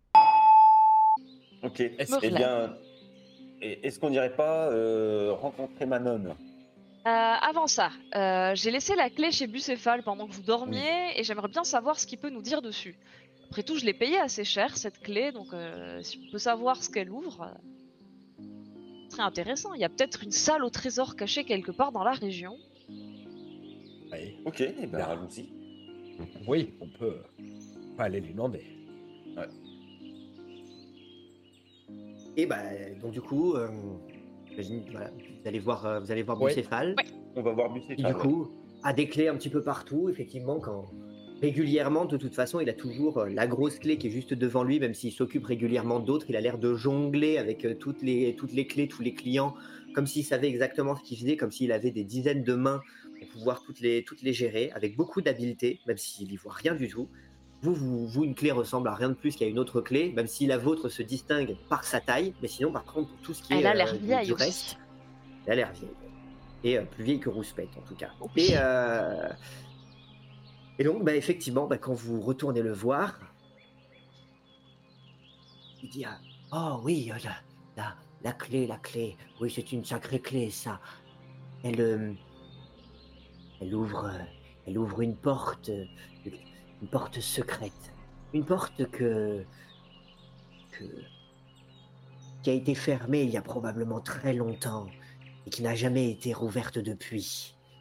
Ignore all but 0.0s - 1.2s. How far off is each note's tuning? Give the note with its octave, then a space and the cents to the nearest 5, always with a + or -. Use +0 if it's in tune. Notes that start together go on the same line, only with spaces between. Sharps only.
A5 -15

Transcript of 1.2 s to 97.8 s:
Ok. Est-ce Eh bien, est-ce qu'on n'irait pas euh, rencontrer ma nonne Euh, avant ça, euh, j'ai laissé la clé chez Bucéphale pendant que vous dormiez et j'aimerais bien savoir ce qu'il peut nous dire dessus. Après tout, je l'ai payé assez cher cette clé, donc euh, si on peut savoir ce qu'elle ouvre, euh, ce serait intéressant. Il y a peut-être une salle au trésor cachée quelque part dans la région. oui. Ok, eh ben, allons-y. Oui, on peut, peut aller lui demander. Et bah, donc du coup, euh, voilà, vous allez voir, euh, vous allez voir Ouais. Bucéphale. Ouais. On va voir Bucéphale. Et du coup, a des clés un petit peu partout, effectivement, quand régulièrement, de toute façon, il a toujours euh, la grosse clé qui est juste devant lui, même s'il s'occupe régulièrement d'autres, il a l'air de jongler avec toutes les, toutes les clés, tous les clients, comme s'il savait exactement ce qu'il faisait, comme s'il avait des dizaines de mains pour pouvoir toutes les, toutes les gérer, avec beaucoup d'habileté, même s'il n'y voit rien du tout. Vous, vous, vous, une clé ressemble à rien de plus qu'à une autre clé, même si la vôtre se distingue par sa taille, mais sinon, par contre, pour tout ce qui Elle est a l'air euh, du- vieille du aussi. reste, elle a l'air vieille. Et euh, plus vieille que Rouspette, en tout cas. Et, euh, et donc, bah, effectivement, bah, quand vous retournez le voir, il dit ah, Oh oui, la, la, la clé, la clé. Oui, c'est une sacrée clé, ça. Elle, euh, elle, ouvre, elle ouvre une porte, une porte secrète. Une porte que, que. qui a été fermée il y a probablement très longtemps et qui n'a jamais été rouverte depuis.